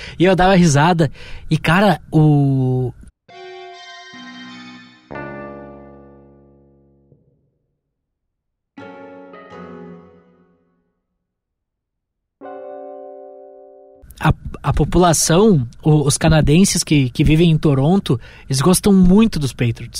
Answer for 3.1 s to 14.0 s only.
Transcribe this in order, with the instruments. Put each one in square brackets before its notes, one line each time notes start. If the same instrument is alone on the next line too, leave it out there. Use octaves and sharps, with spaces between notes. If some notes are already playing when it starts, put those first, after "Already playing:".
[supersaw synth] F#4 G5 [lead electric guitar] F5
[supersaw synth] C6 G6 A#6
[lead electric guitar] B3 D#4
[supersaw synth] D#6 A6 C#7
[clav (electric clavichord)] C#2 D4
[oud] F#3 A4 C#5 [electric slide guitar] C#4 A#4
[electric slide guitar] G#4 D#5 E5
[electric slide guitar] F2 F#3 B3 [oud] G#4 B4
[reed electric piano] C#4 G4 C5 D5 F#5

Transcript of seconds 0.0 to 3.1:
E eu dava risada. E, cara, o,